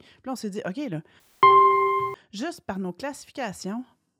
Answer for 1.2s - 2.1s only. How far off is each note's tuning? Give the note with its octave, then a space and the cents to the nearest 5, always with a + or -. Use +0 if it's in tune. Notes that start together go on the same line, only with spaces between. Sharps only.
G4 +0 C6 +10